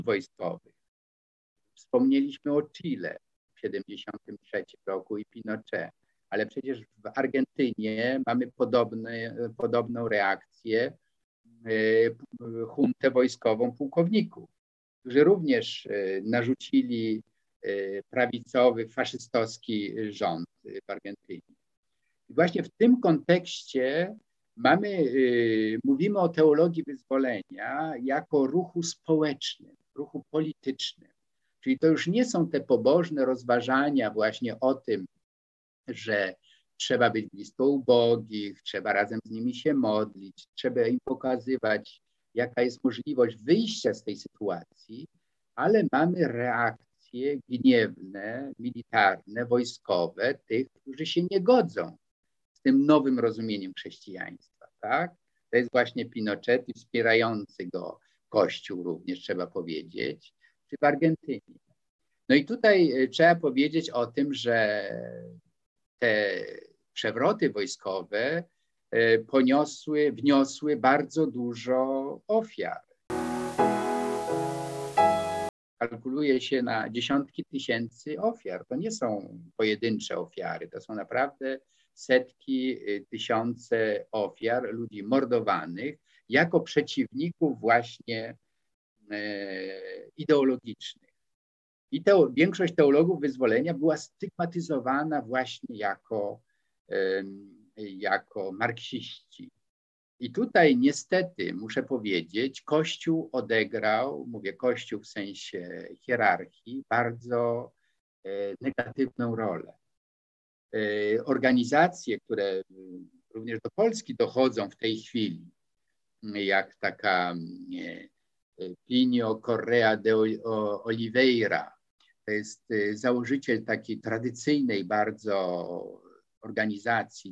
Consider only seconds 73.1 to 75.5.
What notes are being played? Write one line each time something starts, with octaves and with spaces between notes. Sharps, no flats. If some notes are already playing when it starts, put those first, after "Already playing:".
Already playing: E2 B2 F#3 C#4
B2 G#3 E4 G#4 B4 E5 G#5
C#3 E3 C#4 G#4 B4
F#2 E3 G#3 E4 B4 E5 G#5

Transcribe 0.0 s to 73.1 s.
wojskowych. Wspomnieliśmy o Chile w 1973 roku i Pinochet, ale przecież w Argentynie mamy podobne, podobną reakcję huntę wojskową pułkowników, którzy również narzucili prawicowy, faszystowski rząd w Argentynie. I właśnie w tym kontekście mamy, y, mówimy o teologii wyzwolenia jako ruchu społecznym, ruchu politycznym. Czyli to już nie są te pobożne rozważania właśnie o tym, że trzeba być blisko ubogich, trzeba razem z nimi się modlić, trzeba im pokazywać, jaka jest możliwość wyjścia z tej sytuacji, ale mamy reakcje gniewne, militarne, wojskowe tych, którzy się nie godzą tym nowym rozumieniem chrześcijaństwa. Tak? To jest właśnie Pinochet i wspierający go Kościół również, trzeba powiedzieć, czy w Argentynie. No i tutaj e, trzeba powiedzieć o tym, że te przewroty wojskowe e, poniosły, wniosły bardzo dużo ofiar.